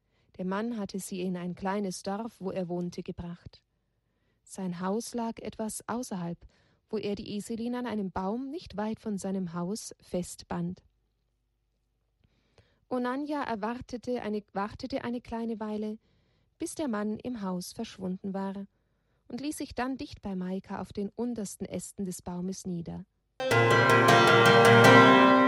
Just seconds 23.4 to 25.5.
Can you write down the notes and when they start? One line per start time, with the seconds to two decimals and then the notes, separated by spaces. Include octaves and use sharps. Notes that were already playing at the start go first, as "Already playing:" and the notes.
Already playing: C4
23.51 A#2
23.71 G3
23.89 A#2
24.08 G3 A#3
24.27 A#2
24.46 G3
24.65 A#2
24.84 G3 C4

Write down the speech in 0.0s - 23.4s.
Der Mann hatte sie in ein kleines Dorf, wo er wohnte, gebracht. Sein Haus lag etwas außerhalb, wo er die Eselin an einem Baum nicht weit von seinem Haus festband. Onanja erwartete eine, wartete eine kleine Weile, bis der Mann im Haus verschwunden war, und ließ sich dann dicht bei Maika auf den untersten Ästen des Baumes nieder.